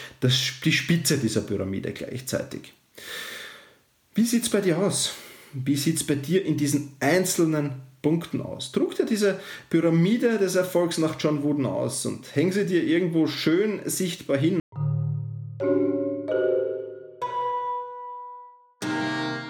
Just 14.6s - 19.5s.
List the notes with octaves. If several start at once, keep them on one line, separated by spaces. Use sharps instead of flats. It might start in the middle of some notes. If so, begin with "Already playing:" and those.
A2 D3
C#4 D4 F#4 G4 C#5
F#4 G4 A4 B4 C5 D#5
B4
C3 D#3 A#3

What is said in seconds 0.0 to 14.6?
das, die Spitze dieser Pyramide gleichzeitig. Wie sieht es bei dir aus? Wie sieht es bei dir in diesen einzelnen Punkten aus. Druck dir diese Pyramide des Erfolgs nach John Wooden aus und häng sie dir irgendwo schön sichtbar hin